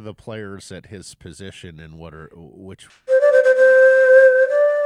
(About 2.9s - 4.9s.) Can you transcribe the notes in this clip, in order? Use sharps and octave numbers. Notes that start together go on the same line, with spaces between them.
C5
D5
C5
C5
C5
D5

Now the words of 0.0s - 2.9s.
the players at his position, and what are which